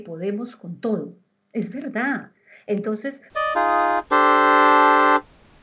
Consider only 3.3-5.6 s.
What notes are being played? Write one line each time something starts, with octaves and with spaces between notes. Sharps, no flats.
D5 D#5
D#4 F4 G#4
D4 G4 A4 C5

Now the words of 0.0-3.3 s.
podemos con todo. Es verdad, entonces,